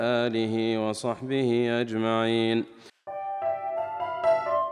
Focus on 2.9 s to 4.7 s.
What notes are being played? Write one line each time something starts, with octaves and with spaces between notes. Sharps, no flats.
D5 G5
E5
F5 A5
F5 B5
E5 A5
D5 C6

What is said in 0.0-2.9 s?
آله وصحبه أجمعين.